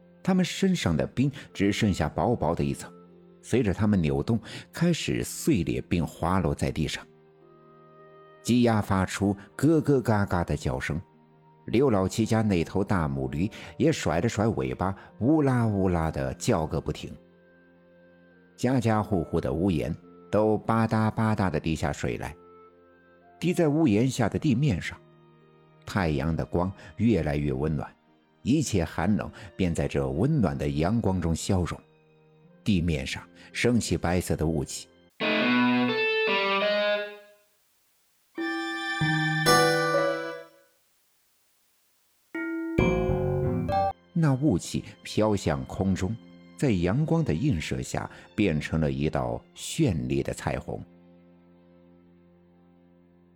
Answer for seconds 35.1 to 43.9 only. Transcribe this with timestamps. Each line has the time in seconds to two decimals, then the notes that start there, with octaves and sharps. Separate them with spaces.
35.21 A3 D#4
35.41 B2
35.89 A4
36.27 G3
36.62 G#4 D#5
38.38 E4 G5 D6 A6
39.01 D#3
39.46 E4 B4 D5 F#5 G#5
39.94 E4 C#5 F5
42.35 E4
42.78 A1 F#3 F#4 C5 D7
43.09 F#1 F#2
43.43 E2 G#2 C3
43.69 F#2 D5 G5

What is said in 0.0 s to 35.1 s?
它们身上的冰只剩下薄薄的一层，随着它们扭动，开始碎裂并滑落在地上。鸡鸭发出咯咯嘎嘎的叫声，刘老七家那头大母驴也甩了甩尾巴，呜啦呜啦的叫个不停。家家户户的屋檐都吧嗒吧嗒的滴下水来，滴在屋檐下的地面上。太阳的光越来越温暖，一切寒冷便在这温暖的阳光中消融。地面上升起白色的雾气，